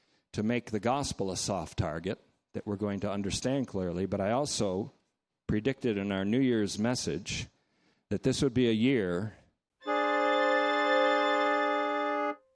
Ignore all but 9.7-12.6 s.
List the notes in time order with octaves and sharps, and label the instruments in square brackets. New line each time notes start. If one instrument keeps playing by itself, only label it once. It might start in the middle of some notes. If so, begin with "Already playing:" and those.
[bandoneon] D4 G#4 [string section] C5 A6